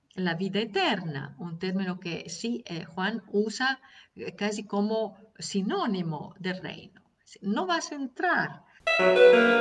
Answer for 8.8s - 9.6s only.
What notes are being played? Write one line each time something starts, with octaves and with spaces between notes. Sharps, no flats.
E5
F#3
B4
A#3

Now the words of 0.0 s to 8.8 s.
la vida eterna, un término que sí eh, Juan usa eh, casi como sinónimo de reino. No vas a entrar